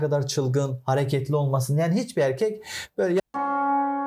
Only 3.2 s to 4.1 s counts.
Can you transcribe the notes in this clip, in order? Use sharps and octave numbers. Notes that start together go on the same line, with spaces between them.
C#4 F#4 C5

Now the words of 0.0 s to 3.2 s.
kadar çılgın, hareketli olmasın. Yani hiçbir erkek böyle